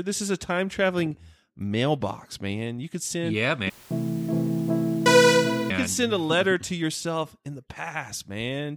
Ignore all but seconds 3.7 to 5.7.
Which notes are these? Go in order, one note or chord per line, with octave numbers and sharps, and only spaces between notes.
C3 E3 A3 E4
C3 E3 A3 E4
C3 E3 A3 E4
C3 E3 A3 E4 B4
B2 A3 C4 E4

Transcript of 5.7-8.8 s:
You could send a letter to yourself in the past, man.